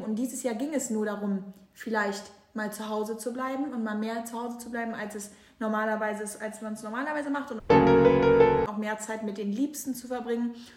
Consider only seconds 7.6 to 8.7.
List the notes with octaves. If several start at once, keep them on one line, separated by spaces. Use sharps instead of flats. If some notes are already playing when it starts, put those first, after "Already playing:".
D2 C#3 F#3 A#3 C#4 A4
A#4
B4
A#4
A4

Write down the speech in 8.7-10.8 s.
auch mehr Zeit mit den Liebsten zu verbringen.